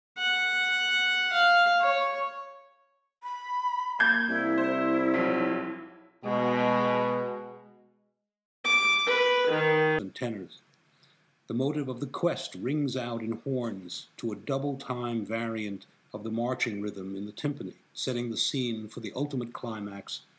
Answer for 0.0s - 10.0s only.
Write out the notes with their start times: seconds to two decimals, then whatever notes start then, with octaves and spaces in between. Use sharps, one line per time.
0.18 F#5
1.32 F5
1.81 C#5
3.23 B5
3.99 A#3 G6 G#6
4.29 C2 E4
4.57 C5
5.14 B1 F3
6.24 B2 G#3
8.65 D6
9.07 B4
9.48 D#3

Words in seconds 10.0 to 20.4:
and tenors. The motive of the quest rings out in horns to a double time variant of the marching rhythm in the timpani, setting the scene for the ultimate climax